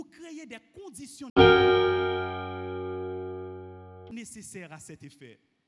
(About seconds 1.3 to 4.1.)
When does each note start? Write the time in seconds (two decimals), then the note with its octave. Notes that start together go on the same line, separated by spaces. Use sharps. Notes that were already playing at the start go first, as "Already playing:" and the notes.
1.37 F#2 A#4 G5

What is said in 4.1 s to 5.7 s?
nécessaires à cet effet.